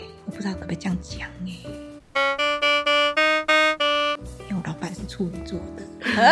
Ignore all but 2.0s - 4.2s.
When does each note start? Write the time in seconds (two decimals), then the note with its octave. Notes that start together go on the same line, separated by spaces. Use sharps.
2.16 C#4
2.39 D4
2.62 D4
2.86 D4
3.17 D#4
3.49 D#4
3.80 D4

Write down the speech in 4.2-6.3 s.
老板是处女座的。